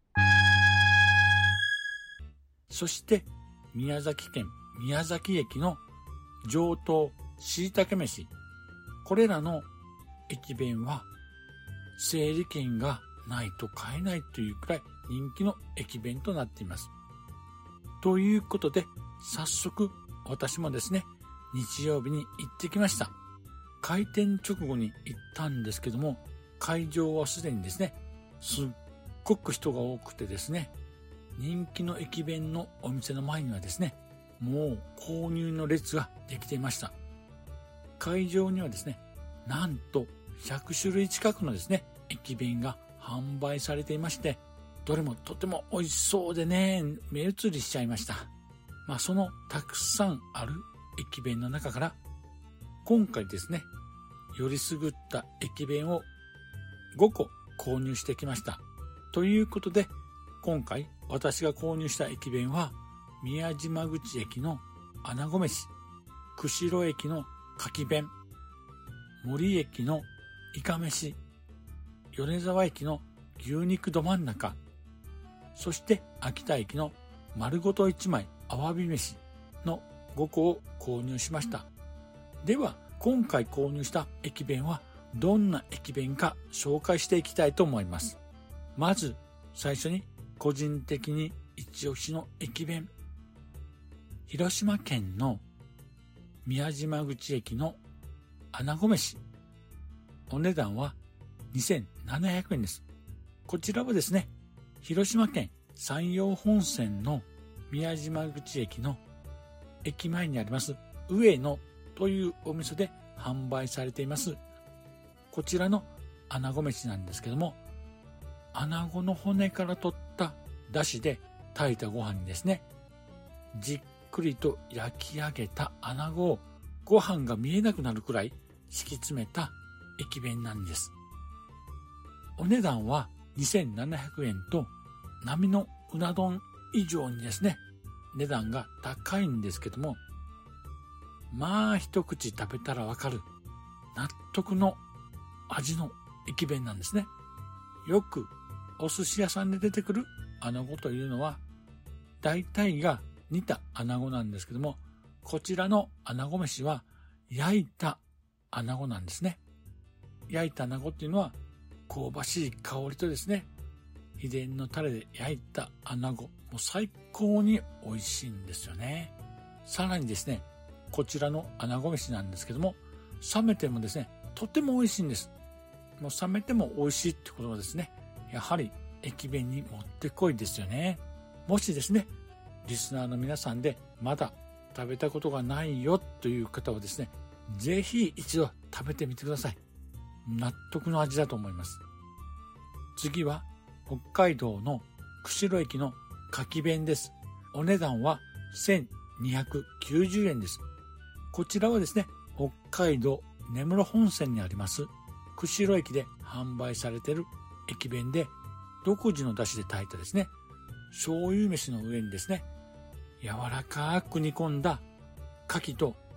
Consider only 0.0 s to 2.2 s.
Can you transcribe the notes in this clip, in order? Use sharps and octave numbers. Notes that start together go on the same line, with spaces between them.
G2 G#5 G#6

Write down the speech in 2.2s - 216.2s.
そして宮崎県宮崎駅の上等椎茸飯、これらの駅弁は整理券がないと買えないというくらい人気の駅弁となっています。ということで、早速私もですね、日曜日に行ってきました。開店直後に行ったんですけども、会場はすでにですね、すっごく人が多くてですね、人気の駅弁のお店の前にはですね、もう購入の列ができていました。会場にはですね、なんと 100種類近くのですね、駅弁が販売されていまして、どれもとても美味しそうでね、目移りしちゃいました。まあそのたくさんある駅弁の中から、今回ですね、よりすぐった駅弁を 5個購入してきました。ということで、今回私が購入した駅弁は、宮島口駅の穴子飯、釧路駅の柿弁、森駅のイカ飯、米沢駅の牛肉ど真ん中、そして秋田駅の丸ごと一枚アワビ飯の 5個を購入しました。では、今回購入した駅弁はどんな駅弁か紹介していきたいと思います。まず、最初に個人的に一押しの駅弁。広島県の宮島口駅の穴子飯。お値段は 2700円です。こちらはですね、広島県山陽本線の宮島口駅の駅前にあります上野というお店で販売されています。こちらの穴子飯なんですけども、穴子の骨から取った出汁で炊いたご飯にですね、じっくりと焼き上げた穴子をご飯が見えなくなるくらい敷き詰めた駅弁なんです。お値段は2700円と 波のうな丼以上にですね、値段が高いんですけども、まあ一口食べたらわかる納得の味の駅弁なんですね。よくお寿司屋さんで出てくる穴子というのは、大体が煮た穴子なんですけども、こちらの穴子飯は焼いた穴子なんですね。焼いた穴子っていうのは香ばしい香りとですね、秘伝のタレで焼いた穴子、もう最高に美味しいんですよね。さらにですね、こちらの穴子飯なんですけども、冷めてもですね、とても美味しいんです。もう冷めても美味しいってことはですね、やはり駅弁にもってこいですよね。もしですね、リスナーの皆さんでまだ食べたことがないよという方はですね、ぜひ一度食べてみてください。納得の味だと思います。次は北海道の釧路駅の柿弁です。お値段は 1290円です。こちらはですね、北海道根室本線にあります釧路駅で販売されている駅弁で独自の出汁で炊いたですね、醤油飯の上にですね、柔らかく煮込んだ牡蠣と